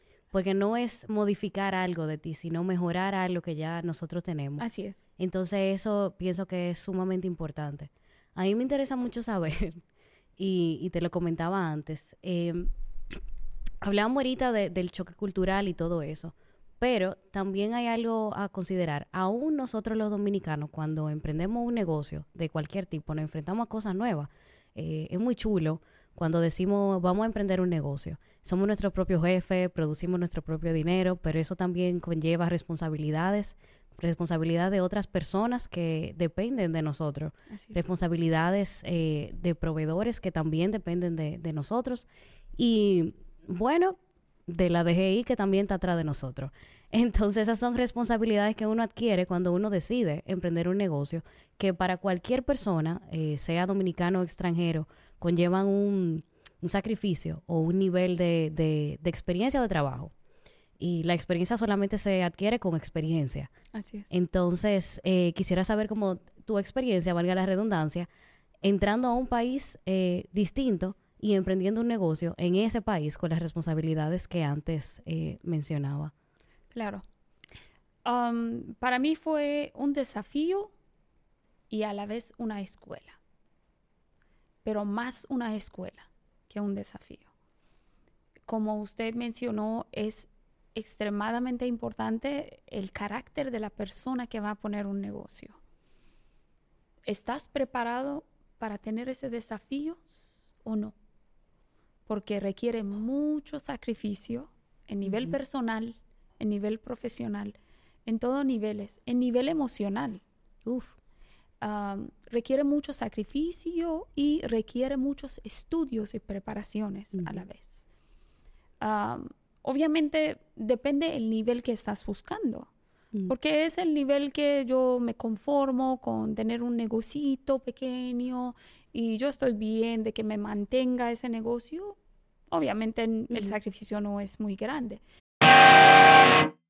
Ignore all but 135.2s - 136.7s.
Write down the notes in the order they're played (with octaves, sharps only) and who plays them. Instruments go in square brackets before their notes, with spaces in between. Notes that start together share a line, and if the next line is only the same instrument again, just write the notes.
[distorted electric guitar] F#2 D#3 [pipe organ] G5